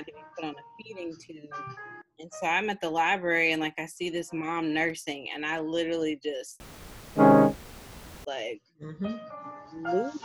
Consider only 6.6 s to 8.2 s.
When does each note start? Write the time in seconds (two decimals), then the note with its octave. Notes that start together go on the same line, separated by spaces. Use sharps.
7.18 C3 D#3 G#3 C#4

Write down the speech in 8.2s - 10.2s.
like mm-hmm. lose